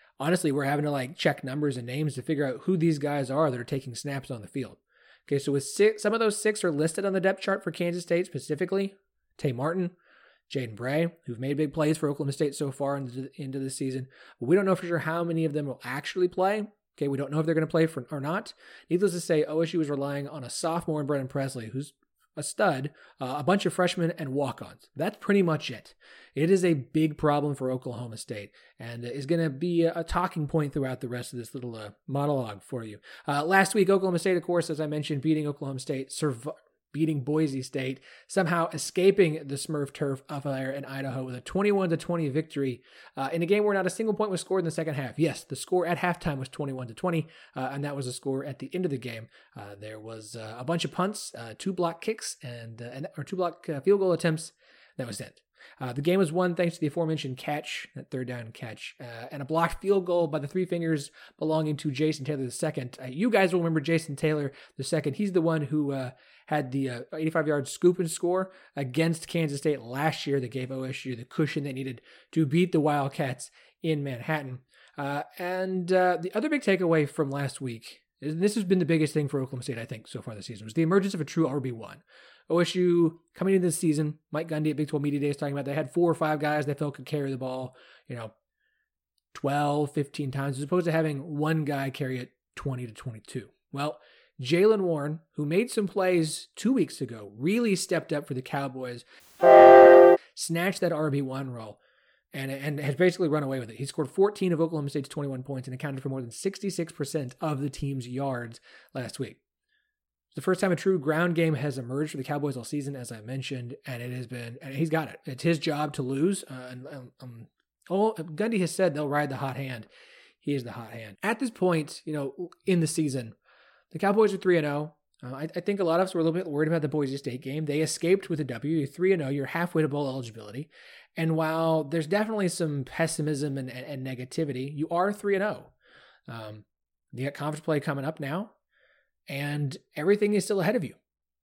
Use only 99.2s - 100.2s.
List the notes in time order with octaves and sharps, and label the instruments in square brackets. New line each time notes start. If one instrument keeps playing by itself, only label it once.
[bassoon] F3 [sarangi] G4 [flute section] D#5 E5